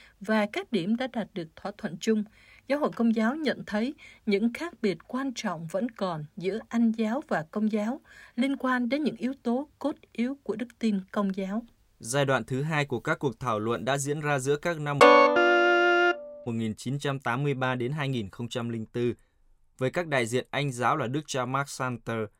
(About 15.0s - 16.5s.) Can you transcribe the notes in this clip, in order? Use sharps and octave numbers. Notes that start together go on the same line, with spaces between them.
B3 D4 C#5
F4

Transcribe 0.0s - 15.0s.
và các điểm đã đạt được thỏa thuận chung, Giáo hội Công giáo nhận thấy những khác biệt quan trọng vẫn còn giữa Anh giáo và Công giáo liên quan đến những yếu tố cốt yếu của đức tin Công giáo. Giai đoạn thứ hai của các cuộc thảo luận đã diễn ra giữa các năm